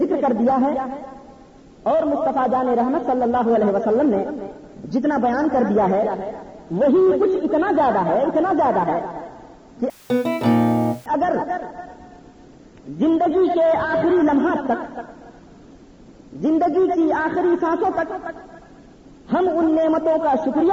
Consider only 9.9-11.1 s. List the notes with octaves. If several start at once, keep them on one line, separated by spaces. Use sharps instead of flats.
B3
E4
F2 A#2 D#4